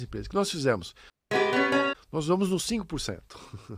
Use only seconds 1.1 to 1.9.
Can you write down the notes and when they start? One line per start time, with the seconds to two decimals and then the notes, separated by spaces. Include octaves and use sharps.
1.31 G#3 B3 G4
1.53 B3 C#4
1.72 C#4